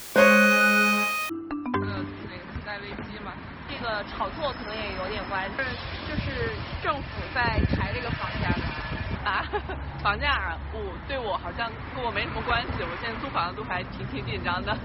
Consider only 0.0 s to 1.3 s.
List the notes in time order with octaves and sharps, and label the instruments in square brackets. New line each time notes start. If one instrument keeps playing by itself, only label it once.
[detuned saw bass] G#3 [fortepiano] C5 C#5 [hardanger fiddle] D#5 [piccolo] F#6